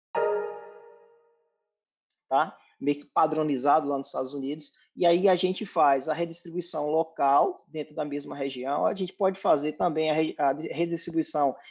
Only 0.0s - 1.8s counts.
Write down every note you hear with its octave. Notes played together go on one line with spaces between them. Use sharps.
G#4 A#4 D5 D#5 G#5 A#5